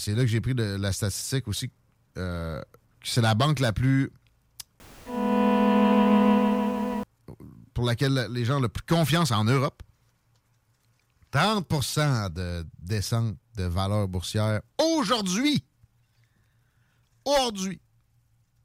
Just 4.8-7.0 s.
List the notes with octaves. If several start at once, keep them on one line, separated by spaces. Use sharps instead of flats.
G#3 A3 B3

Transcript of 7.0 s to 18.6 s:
pour laquelle les gens ont le plus confiance en Europe. 30% de descente de valeur boursière aujourd'hui. Aujourd'hui